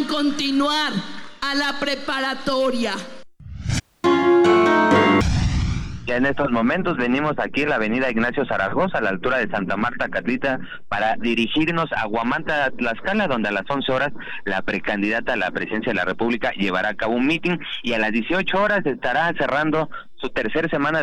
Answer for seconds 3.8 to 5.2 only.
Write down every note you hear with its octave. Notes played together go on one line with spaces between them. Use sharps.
C#4 F4
A3 F#5
D#4
G2 D3 F#4 F5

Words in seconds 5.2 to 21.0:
Ya en estos momentos venimos aquí en la avenida Ignacio Zaragoza, a la altura de Santa Marta Catlita, para dirigirnos a Guamanta, Tlaxcala, donde a las 11 horas la precandidata a la presidencia de la República llevará a cabo un meeting y a las 18 horas estará cerrando su tercera semana